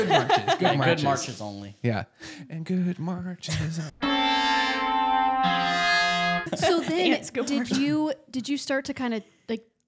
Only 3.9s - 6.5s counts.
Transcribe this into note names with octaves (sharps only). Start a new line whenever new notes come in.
A#3 C4 C#4 A4
F3 G#4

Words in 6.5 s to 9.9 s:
So then, Dance, go did March. you did you start to kind of like